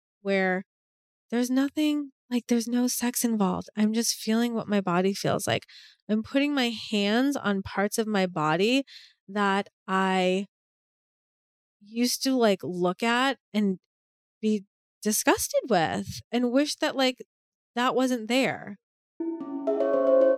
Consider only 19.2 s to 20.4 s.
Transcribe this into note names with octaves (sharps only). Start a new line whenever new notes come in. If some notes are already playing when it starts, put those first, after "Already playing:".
Already playing: E4
C#4
G#4 E5
C#5
C#4 C5
C#5
E4 C#5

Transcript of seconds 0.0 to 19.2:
where there's nothing like there's no sex involved. I'm just feeling what my body feels like. I'm putting my hands on parts of my body that I used to like look at and be disgusted with and wish that like that wasn't there.